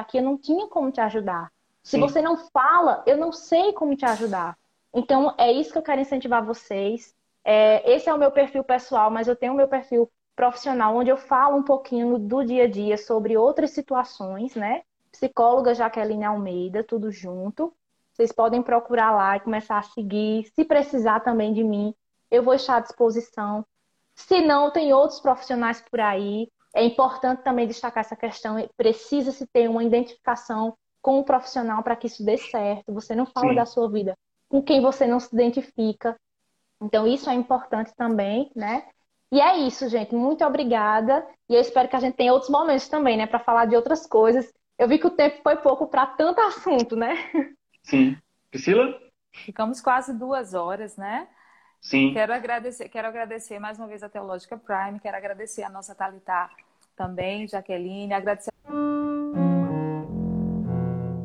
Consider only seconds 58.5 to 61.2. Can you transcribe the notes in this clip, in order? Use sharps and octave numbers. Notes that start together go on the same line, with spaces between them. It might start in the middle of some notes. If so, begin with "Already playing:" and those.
D4
F3 C#4
D#3
F1
F2 B2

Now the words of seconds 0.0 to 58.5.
aqui, eu não tinha como te ajudar. Se Sim. você não fala, eu não sei como te ajudar. Então, é isso que eu quero incentivar vocês. É, esse é o meu perfil pessoal, mas eu tenho o meu perfil profissional, onde eu falo um pouquinho do dia a dia sobre outras situações, né? Psicóloga Jaqueline Almeida, tudo junto. Vocês podem procurar lá e começar a seguir. Se precisar também de mim, eu vou estar à disposição. Se não, tem outros profissionais por aí. É importante também destacar essa questão. Precisa-se ter uma identificação com o profissional para que isso dê certo. Você não fala Sim. da sua vida com quem você não se identifica. Então, isso é importante também, né? E é isso, gente. Muito obrigada. E eu espero que a gente tenha outros momentos também, né, para falar de outras coisas. Eu vi que o tempo foi pouco para tanto assunto, né? Sim. Priscila? Ficamos quase duas horas, né? Sim. Quero agradecer, quero agradecer mais uma vez a Teológica Prime, quero agradecer a nossa Talitá também, Jaqueline, agradecer